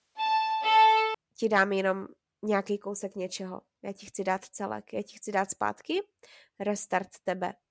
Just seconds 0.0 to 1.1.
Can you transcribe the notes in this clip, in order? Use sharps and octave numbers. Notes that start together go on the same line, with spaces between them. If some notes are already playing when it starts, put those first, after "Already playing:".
A5
A4